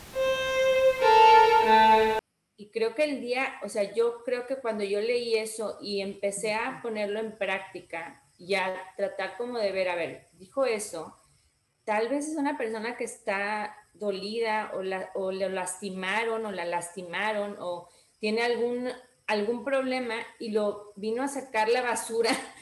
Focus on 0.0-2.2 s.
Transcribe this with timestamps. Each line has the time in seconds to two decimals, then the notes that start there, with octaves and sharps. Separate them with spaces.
0.16 C5
1.00 A4 A#4
1.63 A3